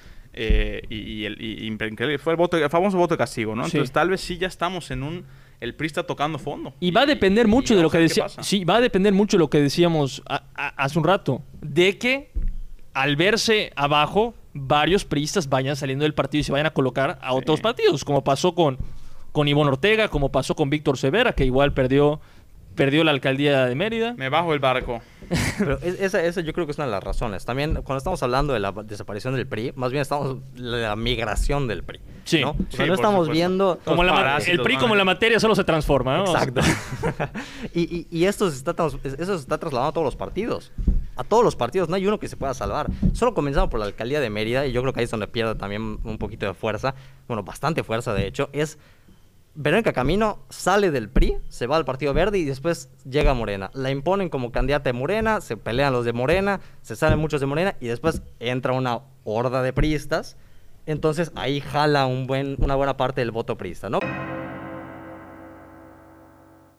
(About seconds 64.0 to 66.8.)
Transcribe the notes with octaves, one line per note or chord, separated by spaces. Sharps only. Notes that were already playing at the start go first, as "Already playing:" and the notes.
F#1 C2 C5 A#6 D#7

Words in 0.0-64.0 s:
eh, y, y el, y- increíble, fue el, voto, el famoso voto de castigo, ¿no? Sí. Entonces, tal vez sí ya estamos en un. El PRI está tocando fondo. Y va a depender mucho de lo que decía, sí, va a depender mucho de lo que decíamos a- a- hace un rato, de que al verse abajo varios priistas vayan saliendo del partido y se vayan a colocar a otros Sí. partidos, como pasó con con Ivonne Ortega, como pasó con Víctor Severa, que igual perdió perdió la alcaldía de Mérida. Me bajo el barco. Pero es- esa, esa yo creo que es una de las razones. También cuando estamos hablando de la desaparición del PRI, más bien estamos de la migración del PRI. Sí. ¿no? O sea, Sí, no estamos supuesto. viendo... Como la el PRI ¿no? como la materia solo se transforma, ¿no? Exacto. y, y- y esto, se está, eso se está trasladando a todos los partidos. A todos los partidos, no hay uno que se pueda salvar. Solo comenzando por la alcaldía de Mérida, y yo creo que ahí es donde pierde también un poquito de fuerza, bueno, bastante fuerza de hecho, es Verónica Camino sale del PRI, se va al Partido Verde y después llega a Morena. La imponen como candidata de Morena, se pelean los de Morena, se salen muchos de Morena y después entra una horda de priistas. Entonces ahí jala un buen, una buena parte del voto priista, ¿no?